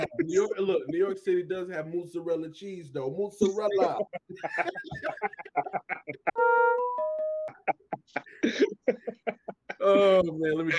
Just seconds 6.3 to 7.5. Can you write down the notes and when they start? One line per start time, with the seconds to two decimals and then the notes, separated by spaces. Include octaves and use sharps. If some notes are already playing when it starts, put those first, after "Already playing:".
6.38 A#4 B4
6.58 B4
6.78 B5
6.98 D#5
7.19 D#5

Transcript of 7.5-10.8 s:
oh man, let me.